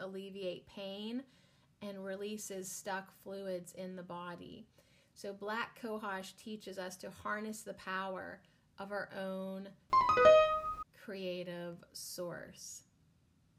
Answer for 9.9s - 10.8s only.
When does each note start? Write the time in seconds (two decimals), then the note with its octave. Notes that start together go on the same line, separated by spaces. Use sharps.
9.93 C6
10.01 B5
10.09 D#6
10.17 B4
10.25 D#5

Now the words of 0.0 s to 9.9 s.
alleviate pain and releases stuck fluids in the body. So, black cohosh teaches us to harness the power of our own